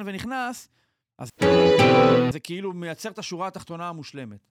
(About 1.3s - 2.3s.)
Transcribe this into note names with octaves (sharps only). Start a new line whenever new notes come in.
F2 E3 C#4 G#4 B4
B2 D3 C4 G4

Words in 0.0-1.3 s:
ונכנס, אז